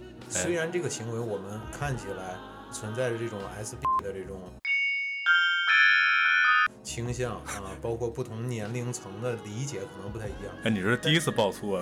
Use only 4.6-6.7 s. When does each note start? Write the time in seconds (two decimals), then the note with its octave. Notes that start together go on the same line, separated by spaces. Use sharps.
4.65 C#7 F7
5.26 F6 G6 G7
5.68 E6 F#6 G#6 A6 D7 D#7
6.25 F#6
6.44 D#6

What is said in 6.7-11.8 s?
倾向啊，包括不同年龄层的理解可能不太一样。哎，你是第一次爆粗啊？